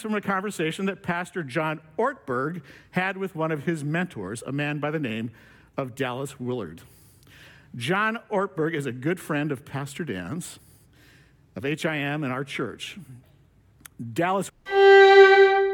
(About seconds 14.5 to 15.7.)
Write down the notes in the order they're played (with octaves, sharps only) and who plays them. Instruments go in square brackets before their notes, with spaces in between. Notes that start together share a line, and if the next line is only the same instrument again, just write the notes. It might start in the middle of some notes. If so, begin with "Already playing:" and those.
[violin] G4